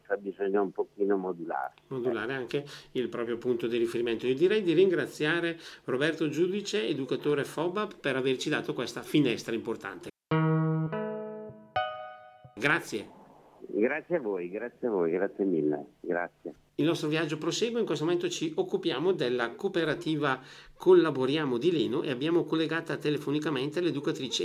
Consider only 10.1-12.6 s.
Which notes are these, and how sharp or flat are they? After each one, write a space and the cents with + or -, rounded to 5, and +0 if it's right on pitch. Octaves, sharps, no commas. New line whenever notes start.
D#3 +35 A#4 +20
A3 -40 B4 -15
D#5 +0 F#5 +0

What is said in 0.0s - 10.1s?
cioè bisogna un pochino modulare. Modulare anche il proprio punto di riferimento. Io direi di ringraziare Roberto Giudice, educatore FOBAP, per averci dato questa finestra importante.